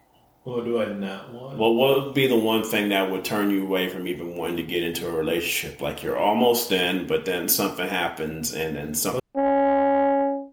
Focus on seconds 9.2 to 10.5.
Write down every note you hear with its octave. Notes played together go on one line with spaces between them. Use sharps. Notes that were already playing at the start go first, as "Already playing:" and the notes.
C#4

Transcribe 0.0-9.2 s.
What do I not want? Well, what would be the one thing that would turn you away from even wanting to get into a relationship? Like you're almost in, but then something happens, and then something.